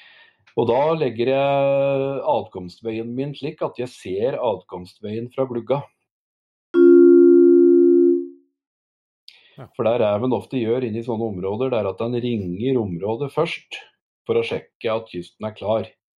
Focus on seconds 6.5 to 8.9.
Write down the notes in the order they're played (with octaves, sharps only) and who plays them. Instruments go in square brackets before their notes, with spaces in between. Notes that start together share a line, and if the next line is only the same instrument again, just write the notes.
[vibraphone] C#4 F4